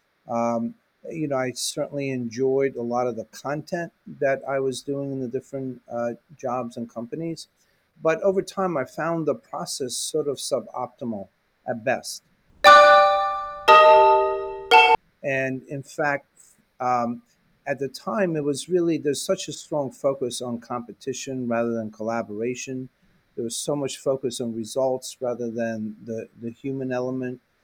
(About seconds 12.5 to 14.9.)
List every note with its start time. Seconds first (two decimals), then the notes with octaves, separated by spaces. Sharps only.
12.64 D5 G5 D6 F#6
13.68 G4 A#4 D#5 A5 D#6
14.71 A#4 F#5 A5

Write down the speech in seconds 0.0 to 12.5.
Um, you know, I certainly enjoyed a lot of the content that I was doing in the different uh, jobs and companies. But over time, I found the process sort of suboptimal at best.